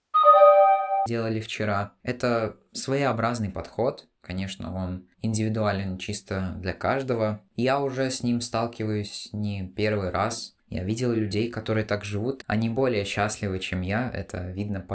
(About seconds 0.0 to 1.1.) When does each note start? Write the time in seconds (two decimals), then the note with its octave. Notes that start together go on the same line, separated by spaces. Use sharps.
0.14 D#6
0.24 D5
0.35 G5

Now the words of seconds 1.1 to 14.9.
делали вчера. Это своеобразный подход, конечно, он индивидуален чисто для каждого. Я уже с ним сталкиваюсь не первый раз, я видел людей, которые так живут, они более счастливы, чем я, это видно по